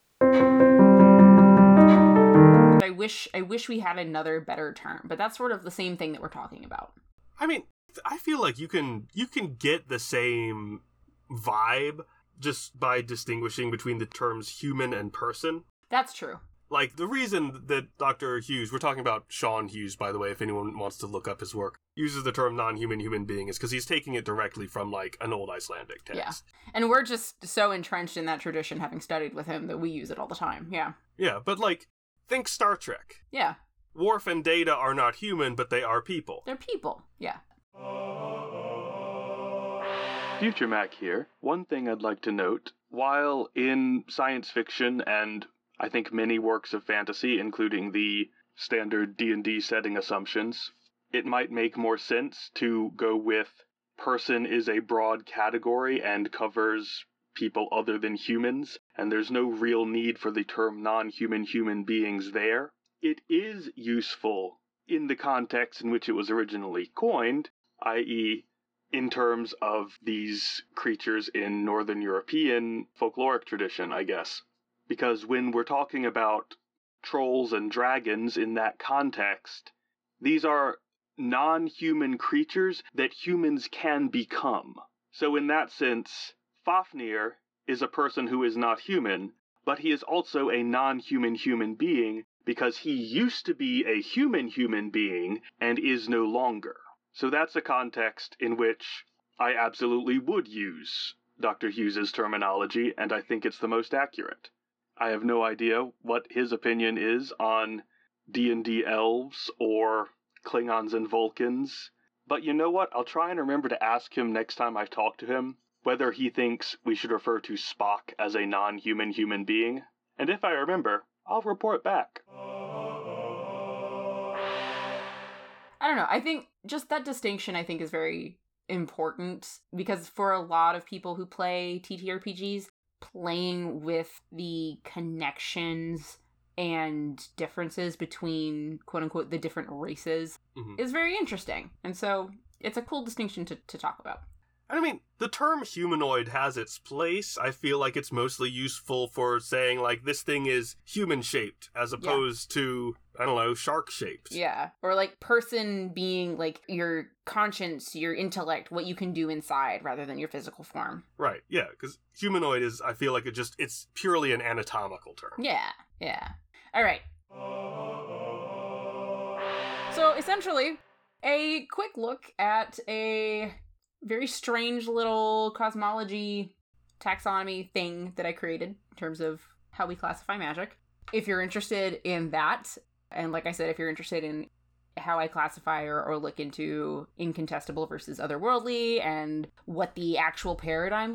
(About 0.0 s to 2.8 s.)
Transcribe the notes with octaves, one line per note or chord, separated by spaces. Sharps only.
C4
C4
C4
G3
G3
G3
G3
G3
D#4
D#4
A4
D#3
A#3